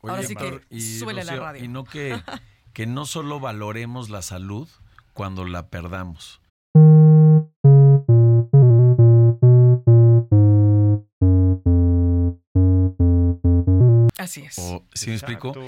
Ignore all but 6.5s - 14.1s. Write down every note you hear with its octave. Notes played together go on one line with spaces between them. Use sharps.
D#3
C#3
A#2
C#3
B2
A#2
B2
A#2
B2
A#2
G#2
F#2
F2
F#2
F2
F2
F#2
B2
A#2